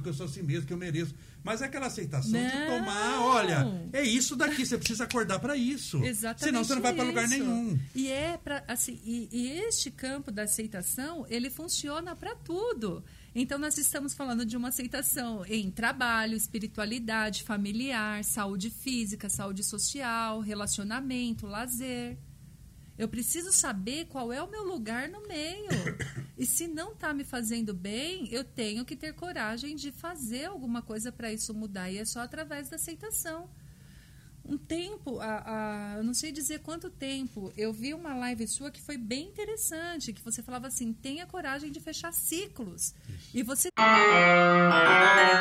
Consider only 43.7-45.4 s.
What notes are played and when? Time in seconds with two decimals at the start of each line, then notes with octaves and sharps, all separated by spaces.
43.78 A3 D6
43.94 G#3 D#6
44.10 F3
44.71 E3 F6
44.86 F#3 G6
45.01 G3 G#6
45.17 F#3 A#6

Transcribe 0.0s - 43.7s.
que eu sou assim mesmo, que eu mereço. Mas é aquela aceitação não. de tomar, olha, é isso daqui, você precisa acordar para isso. Exatamente. Senão você não vai para lugar nenhum. E é para assim, e, e este campo da aceitação, ele funciona para tudo. Então, nós estamos falando de uma aceitação em trabalho, espiritualidade, familiar, saúde física, saúde social, relacionamento, lazer. Eu preciso saber qual é o meu lugar no meio. E se não está me fazendo bem, eu tenho que ter coragem de fazer alguma coisa para isso mudar. E é só através da aceitação um tempo, a, a, não sei dizer quanto tempo, eu vi uma live sua que foi bem interessante, que você falava assim, tenha coragem de fechar ciclos. Isso. E você